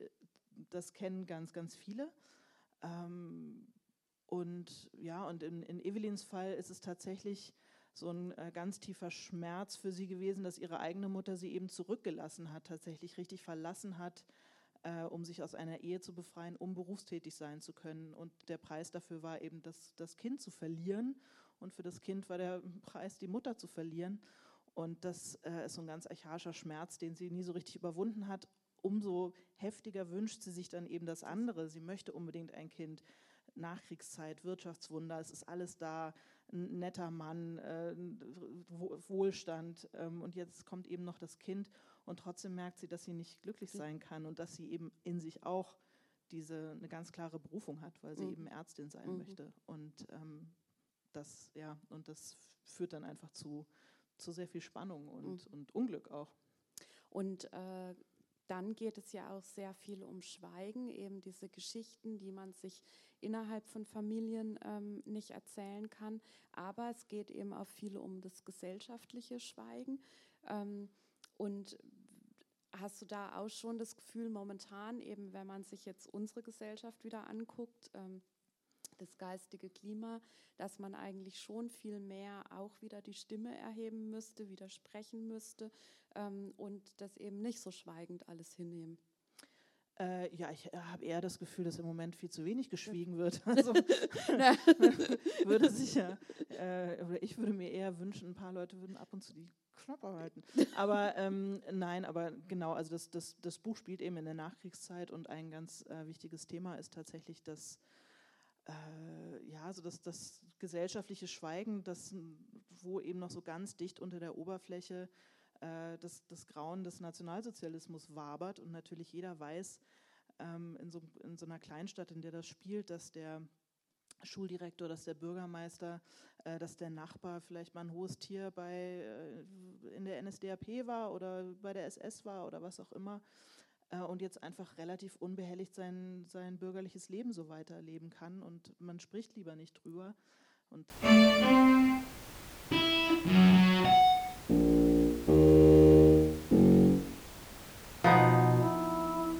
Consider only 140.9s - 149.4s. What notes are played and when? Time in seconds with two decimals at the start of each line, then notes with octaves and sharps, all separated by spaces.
141.02 A3 D5
141.42 C4
142.72 E4
143.27 F#2
143.53 F#3
143.85 F#5
144.49 A#1
145.27 D#2
146.51 F#1
148.04 B2 F3 B3 D#4
148.61 E4